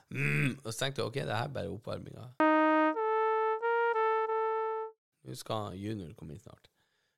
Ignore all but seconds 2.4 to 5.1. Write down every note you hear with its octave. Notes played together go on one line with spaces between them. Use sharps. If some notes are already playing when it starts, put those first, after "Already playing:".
Already playing: D#4
A4
A#4
A4
A4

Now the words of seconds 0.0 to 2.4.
mm. Og så tenkte jeg ok, det her er bare oppvarminga.